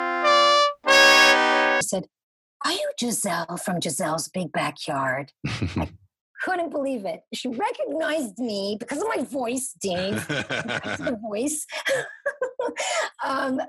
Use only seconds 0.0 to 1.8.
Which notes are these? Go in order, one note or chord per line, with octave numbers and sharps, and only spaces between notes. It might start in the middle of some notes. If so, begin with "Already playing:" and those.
Already playing: C4 F4
D5
B3 D#4 G4 C#5
C#5